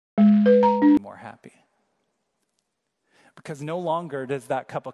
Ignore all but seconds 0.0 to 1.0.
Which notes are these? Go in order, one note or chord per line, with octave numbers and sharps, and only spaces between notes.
G#3
B4
A#5
D4